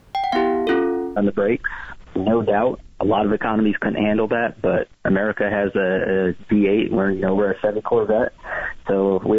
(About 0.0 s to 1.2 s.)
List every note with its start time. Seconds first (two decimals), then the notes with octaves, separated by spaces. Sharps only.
0.15 G5
0.24 F#5
0.32 B3 E4 G4 F5
0.67 C#4 F4 A4